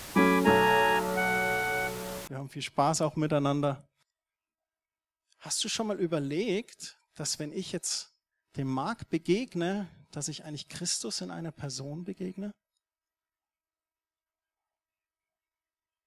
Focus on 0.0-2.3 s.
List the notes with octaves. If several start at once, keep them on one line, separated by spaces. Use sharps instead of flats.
F#3 A3 C#4 G#5 B5 D6
B1 A3 G#5 A#5
F#5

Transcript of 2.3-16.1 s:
Wir haben viel Spaß auch miteinander. Hast du schon mal überlegt, dass wenn ich jetzt dem Mark begegne, dass ich eigentlich Christus in einer Person begegne?